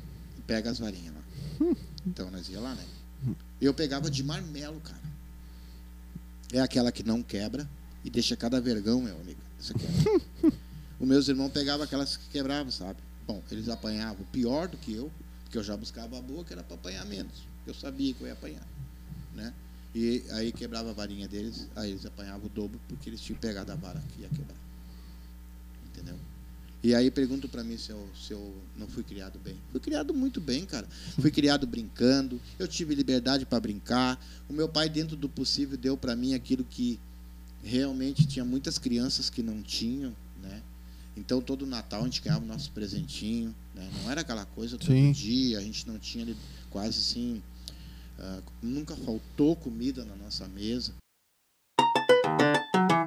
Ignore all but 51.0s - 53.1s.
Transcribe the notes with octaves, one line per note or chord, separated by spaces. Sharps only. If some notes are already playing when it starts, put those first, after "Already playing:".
A#5
A5
B4
D#2
D3
A5
F#3
E3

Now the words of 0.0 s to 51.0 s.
e pega as varinhas lá. Então nós ia lá, né? Eu pegava de marmelo, cara. É aquela que não quebra e deixa cada vergão, meu amigo. Isso aqui é. Os meus irmãos pegavam aquelas que quebravam, sabe? Bom, eles apanhavam pior do que eu, porque eu já buscava a boa, que era para apanhar menos. Eu sabia que eu ia apanhar, né? E aí quebrava a varinha deles, aí eles apanhavam o dobro porque eles tinham pegado a vara que ia quebrar. Entendeu? E aí pergunto pra mim se eu, se eu não fui criado bem. Fui criado muito bem, cara. Fui criado brincando, eu tive liberdade para brincar. O meu pai, dentro do possível, deu pra mim aquilo que realmente tinha muitas crianças que não tinham, né? Então todo Natal a gente ganhava o nosso presentinho, né? Não era aquela coisa todo Sim. dia, a gente não tinha quase assim ah, nunca faltou comida na nossa mesa,